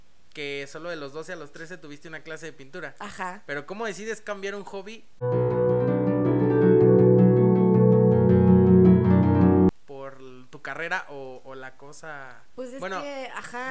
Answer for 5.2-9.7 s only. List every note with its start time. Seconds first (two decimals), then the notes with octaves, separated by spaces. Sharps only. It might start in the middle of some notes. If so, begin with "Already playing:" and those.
Already playing: B2 B3
5.32 B1
5.50 B2 B3
5.69 B1
5.80 C4
5.87 B1 D4
6.07 G3
6.25 B1 E4
6.39 G3 A4
6.50 G4
6.61 F#3 F#4
6.80 B2
6.98 B2
7.18 F#3
7.36 A3
7.55 A3
7.74 B2
7.92 F#3
8.11 F#2
8.29 F#2
8.47 F#3
8.66 F#3
8.84 F#3 E4
9.04 F#2
9.10 D4
9.23 F#2
9.34 C4
9.41 F#3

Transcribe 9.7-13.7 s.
por tu carrera o, o la cosa? Pues es bueno, que, ajá.